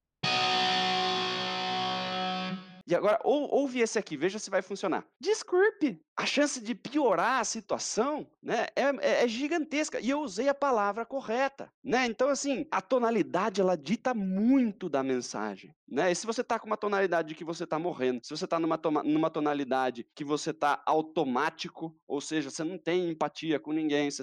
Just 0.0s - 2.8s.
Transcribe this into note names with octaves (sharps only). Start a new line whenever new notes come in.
F#3 D#5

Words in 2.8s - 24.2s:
E agora, ou, ouve esse aqui, veja se vai funcionar. Desculpe. A chance de piorar a situação, né, é, é, é gigantesca. E eu usei a palavra correta, né? Então, assim, a tonalidade, ela dita muito da mensagem, né? E se você tá com uma tonalidade que você tá morrendo, se você está numa, numa tonalidade que você está automático, ou seja, você não tem empatia com ninguém, você